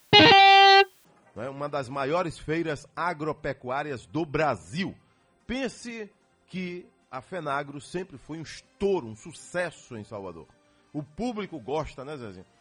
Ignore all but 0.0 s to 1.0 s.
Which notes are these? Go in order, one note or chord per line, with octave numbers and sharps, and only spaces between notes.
G#4
D#4
A#4
G4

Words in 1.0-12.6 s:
É? Uma das maiores feiras agropecuárias do Brasil. Pense que a FENAGRO sempre foi um estouro, um sucesso em Salvador. O público gosta, né, Zezinho?